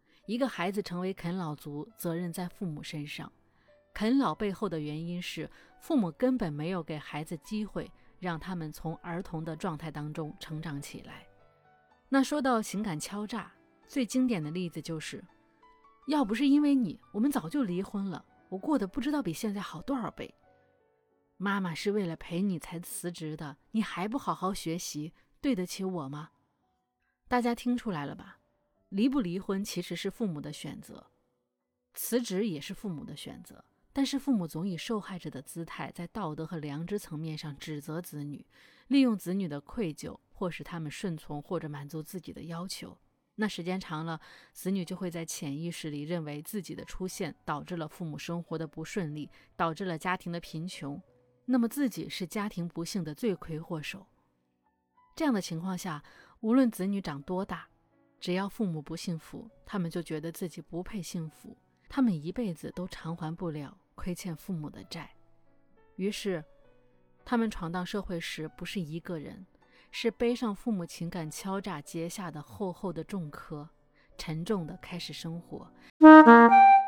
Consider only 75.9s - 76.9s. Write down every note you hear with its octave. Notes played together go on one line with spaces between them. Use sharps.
D#4
A#3
G5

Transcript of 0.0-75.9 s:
一个孩子成为啃老族，责任在父母身上。啃老背后的原因是父母根本没有给孩子机会，让他们从儿童的状态当中成长起来。那说到情感敲诈，最经典的例子就是，要不是因为你，我们早就离婚了。我过得不知道比现在好多少倍。妈妈是为了陪你才辞职的，你还不好好学习，对得起我吗？大家听出来了吧？离不离婚其实是父母的选择，辞职也是父母的选择。但是父母总以受害者的姿态，在道德和良知层面上指责子女，利用子女的愧疚。迫使他们顺从或者满足自己的要求，那时间长了，子女就会在潜意识里认为自己的出现导致了父母生活的不顺利，导致了家庭的贫穷，那么自己是家庭不幸的罪魁祸首。这样的情况下，无论子女长多大，只要父母不幸福，他们就觉得自己不配幸福，他们一辈子都偿还不了亏欠父母的债。于是，他们闯荡社会时不是一个人。是背上父母情感敲诈结下的厚厚的重壳，沉重的开始生活，